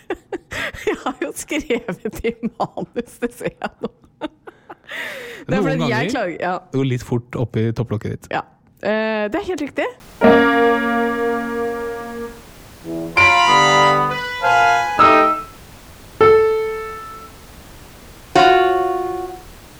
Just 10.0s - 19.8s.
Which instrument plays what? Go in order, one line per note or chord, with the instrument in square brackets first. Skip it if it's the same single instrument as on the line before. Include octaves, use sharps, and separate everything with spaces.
[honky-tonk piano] A#3 C#4 A#4
[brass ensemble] E2
[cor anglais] F4 [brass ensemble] C#5 [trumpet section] F5 A#5 B5 [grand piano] D7
[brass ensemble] D3 G3 [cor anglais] B3
[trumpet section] B4
[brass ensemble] A#2 C5 A5 [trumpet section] B4 G#5 [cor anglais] F5
[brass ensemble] A3 [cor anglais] D#4 [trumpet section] G4 [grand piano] E6
[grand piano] A4
[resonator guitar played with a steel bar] F4 F#4 C#5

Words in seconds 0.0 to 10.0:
har jo skrevet i manus, det ser jeg nå. Det er Noen fordi jeg klager ja, Det går litt fort oppi topplokket ditt. ja. Eh, Det er helt riktig.